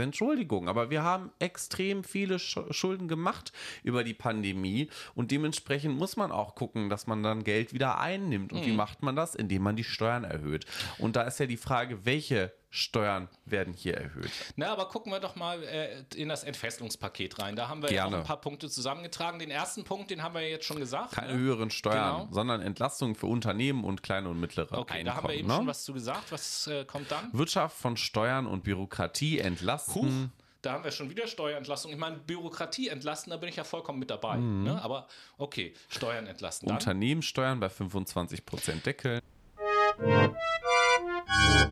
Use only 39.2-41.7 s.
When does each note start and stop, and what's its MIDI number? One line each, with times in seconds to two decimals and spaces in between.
39.59 39.89 68
39.59 39.89 75
40.00 40.25 44
40.00 40.25 47
40.00 40.25 50
40.00 40.25 57
40.00 40.25 70
40.00 40.25 72
40.34 40.56 76
40.64 40.96 71
40.64 40.96 77
40.64 40.96 86
40.97 41.18 65
41.29 41.62 38
41.29 41.62 44
41.29 41.62 79
41.29 41.62 85
41.29 41.62 90
41.29 41.62 92